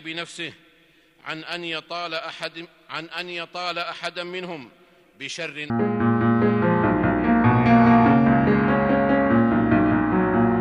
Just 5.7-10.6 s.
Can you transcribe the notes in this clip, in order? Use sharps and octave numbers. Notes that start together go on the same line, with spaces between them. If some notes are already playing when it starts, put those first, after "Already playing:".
Already playing: A#2
G#3
A#2
A#2
G#3
F3
B1
B1
A#3
B2
A#3
A#3
C#3
C#2
G#3
C#4
C#4
C#4
A#2
B1
B1
B1
F#3
A#2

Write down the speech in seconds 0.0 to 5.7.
بنفسه عن أن يطال أحد عن أن يطال أحدا منهم بشر